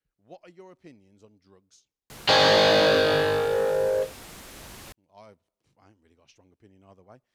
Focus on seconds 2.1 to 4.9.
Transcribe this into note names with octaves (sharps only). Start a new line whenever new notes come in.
G#4 A#4 C5 D#5 G5 G#5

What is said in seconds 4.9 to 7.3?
I, I ain't really got a strong opinion either way.